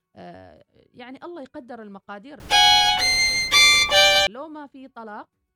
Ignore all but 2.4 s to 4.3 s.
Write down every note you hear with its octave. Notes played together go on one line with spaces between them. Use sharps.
F#5 G#5
C7
D6 C7
D5 G5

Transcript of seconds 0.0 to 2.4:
آه يعني الله يقدر المقادير.